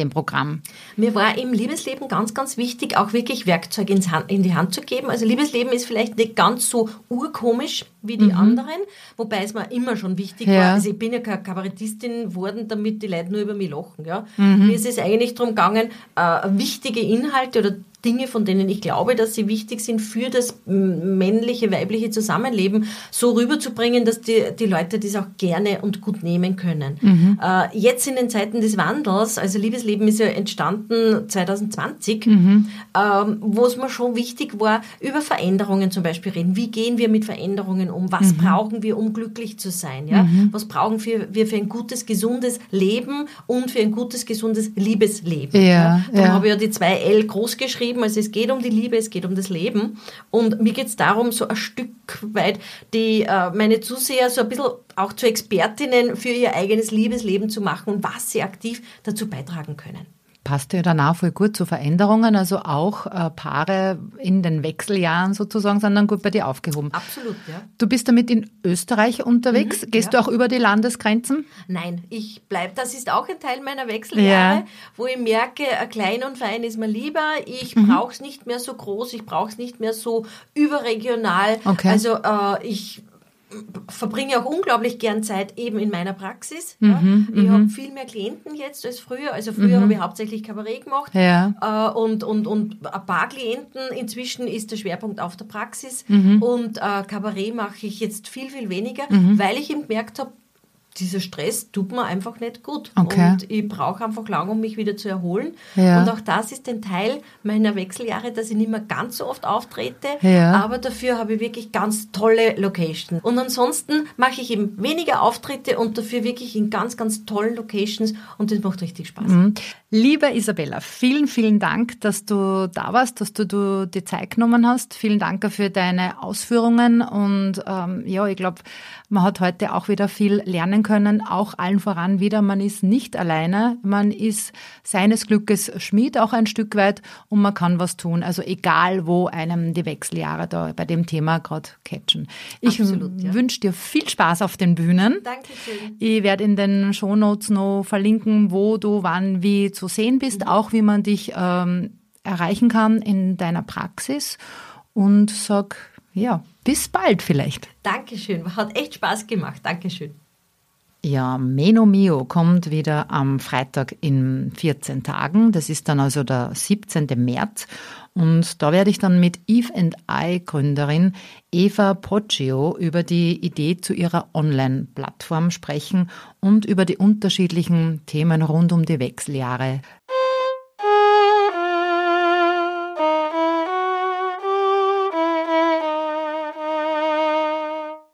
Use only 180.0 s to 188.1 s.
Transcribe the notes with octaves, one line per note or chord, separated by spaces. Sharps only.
C5
G#4
F4
D#4
E4
F#4
G4
E4
E4
D#4
D#4